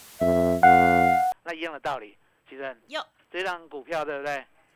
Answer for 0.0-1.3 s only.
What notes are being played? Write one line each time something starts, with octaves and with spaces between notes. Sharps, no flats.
F2 E5
F2 F5 F#5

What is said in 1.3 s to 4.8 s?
那一样的道理，其实有这张股票对不对？